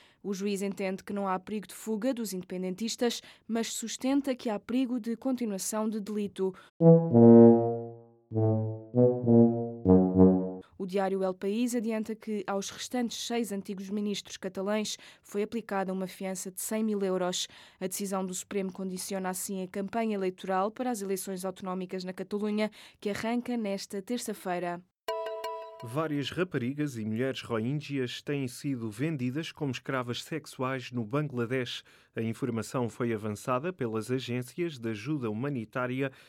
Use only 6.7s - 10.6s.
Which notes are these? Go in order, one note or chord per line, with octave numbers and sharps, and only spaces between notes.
E3
A#2
A2
B2
A#2
F#2
F#2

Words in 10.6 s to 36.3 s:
O diário El País adianta que aos restantes seis antigos ministros catalães foi aplicada uma fiança de 100 mil euros. A decisão do Supremo condiciona assim a campanha eleitoral para as eleições autonómicas na Catalunha, que arranca nesta terça-feira. Várias raparigas e mulheres rohingyas têm sido vendidas como escravas sexuais no Bangladesh. A informação foi avançada pelas agências de ajuda humanitária